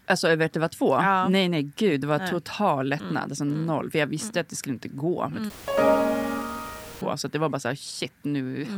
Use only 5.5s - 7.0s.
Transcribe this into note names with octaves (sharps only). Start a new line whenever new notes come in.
C#5
A#2 G#3 C#4 A#4 D#5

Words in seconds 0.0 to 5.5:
Alltså över att det var två? Ja. Nej, nej, gud. Det var Nej. total lättnad. Mm. Alltså noll. För jag visste att det skulle inte gå med Mm.